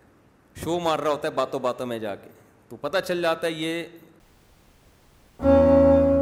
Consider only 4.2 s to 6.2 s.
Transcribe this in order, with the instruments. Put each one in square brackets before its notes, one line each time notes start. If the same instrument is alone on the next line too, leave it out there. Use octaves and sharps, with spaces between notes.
[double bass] E2 C#4